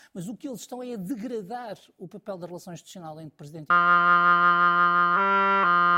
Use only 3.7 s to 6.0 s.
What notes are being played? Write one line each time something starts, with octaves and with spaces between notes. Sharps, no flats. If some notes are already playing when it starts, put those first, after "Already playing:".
Already playing: F3
G3
F3